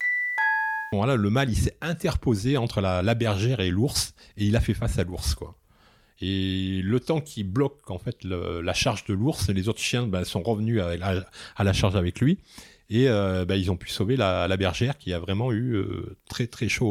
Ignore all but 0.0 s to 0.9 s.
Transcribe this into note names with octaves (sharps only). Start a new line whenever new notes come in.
B6
A5 G#6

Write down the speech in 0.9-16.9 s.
moment-là, le mâle il s'est interposé entre la, la bergère et l'ours, et il a fait face à l'ours, quoi. Et le temps qui bloque en fait la charge de l'ours, les autres chiens bah, sont revenus à la, charge avec lui. Et euh, bah, ils ont pu sauver la, la bergère qui a vraiment eu euh, très très chaud